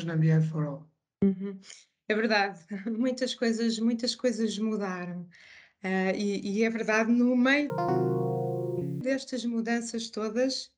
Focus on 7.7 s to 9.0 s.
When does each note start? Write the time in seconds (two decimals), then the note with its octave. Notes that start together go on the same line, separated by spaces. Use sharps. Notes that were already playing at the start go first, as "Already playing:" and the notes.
Already playing: C3 D#3 F#3 A#4 C5
7.78 F4
7.88 C3 D#3 F#3 F#4
8.78 C#3 F3